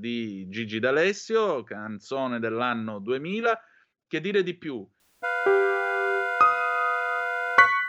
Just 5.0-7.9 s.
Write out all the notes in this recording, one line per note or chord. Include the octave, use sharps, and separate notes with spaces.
B4 F5
G4
D#6
C#6 F#6 B6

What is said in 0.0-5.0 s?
di Gigi D'Alessio, canzone dell'anno 2000. Che dire di più?